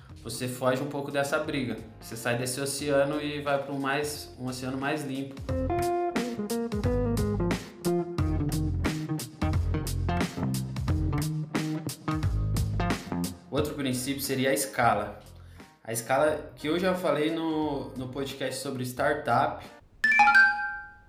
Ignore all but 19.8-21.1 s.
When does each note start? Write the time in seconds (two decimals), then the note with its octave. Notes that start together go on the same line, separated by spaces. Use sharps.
20.04 A6
20.12 D7
20.19 G#5
20.27 F6
20.35 G6